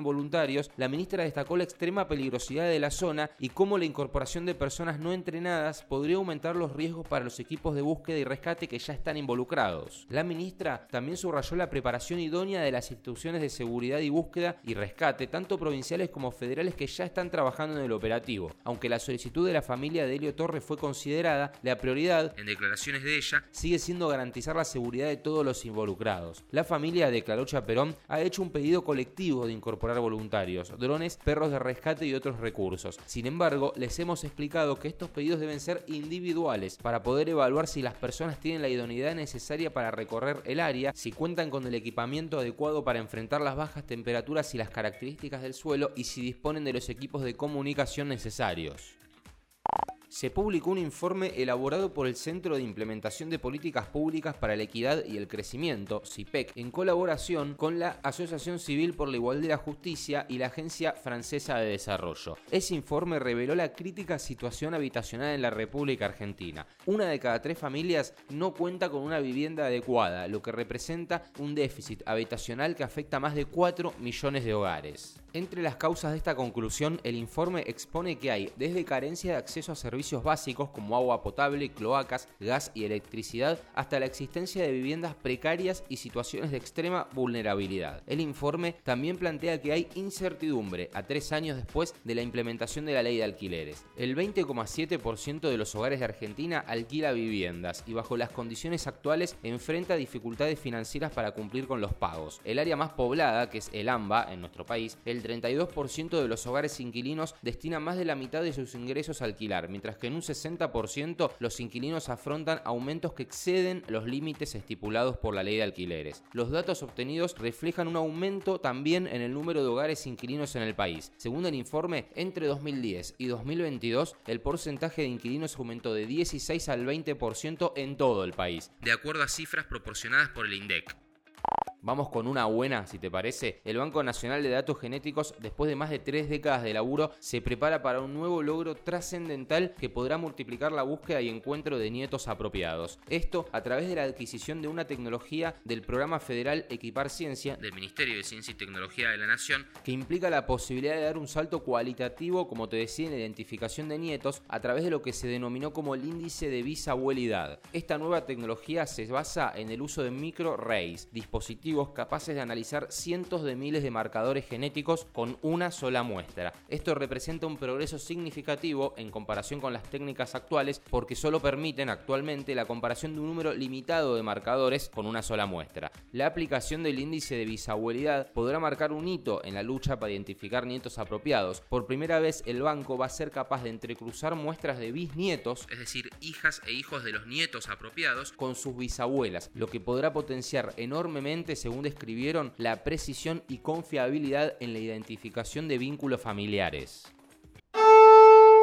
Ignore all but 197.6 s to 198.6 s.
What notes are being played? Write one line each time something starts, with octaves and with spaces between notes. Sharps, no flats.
A4